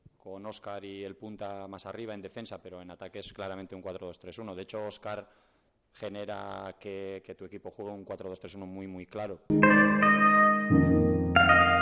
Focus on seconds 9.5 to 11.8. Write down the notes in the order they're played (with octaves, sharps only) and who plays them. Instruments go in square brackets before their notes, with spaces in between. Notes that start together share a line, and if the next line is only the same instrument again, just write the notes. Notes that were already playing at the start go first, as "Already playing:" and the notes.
Already playing: [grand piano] D#3 G#3 D#4 G#4
[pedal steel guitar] C5
D5
D#5
[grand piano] F2 D#3 A#3
[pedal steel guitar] F5
D#5
F5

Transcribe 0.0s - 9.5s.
con Oscar y el punta más arriba en defensa, pero en ataque es claramente un 4-2-3-1. De hecho, Oscar genera que, tu equipo juegue un 4-2-3-1 muy, muy claro.